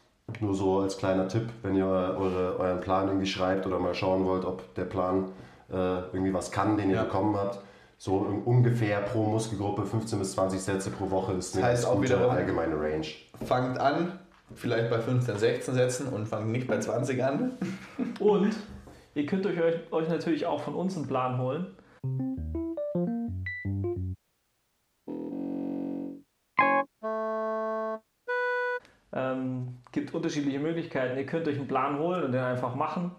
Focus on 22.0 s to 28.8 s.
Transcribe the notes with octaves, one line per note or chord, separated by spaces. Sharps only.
C3
C4
D#2
E4
D5
F3
A#3
F#2
B6
G2
F4
F#2
E1
F#1
F#1 C#5 G#5 C6
A3
B4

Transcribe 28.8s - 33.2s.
Ähm, gibt unterschiedliche Möglichkeiten. Ihr könnt euch einen Plan holen und den einfach machen.